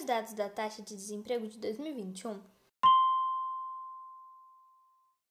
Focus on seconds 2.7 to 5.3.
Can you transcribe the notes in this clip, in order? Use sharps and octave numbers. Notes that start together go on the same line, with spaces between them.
C6 G7